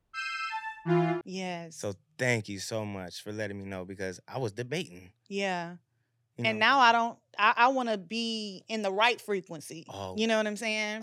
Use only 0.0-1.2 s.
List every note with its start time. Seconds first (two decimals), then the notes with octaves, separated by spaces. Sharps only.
0.13 E6 G6 C7 D#7 E7
0.50 A5
0.85 E3 F4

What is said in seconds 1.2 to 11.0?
Yes. So thank you so much for letting me know because I was debating. yeah. You and know, now I don't. I, I want to be in the right frequency. Oh. You know what I'm saying?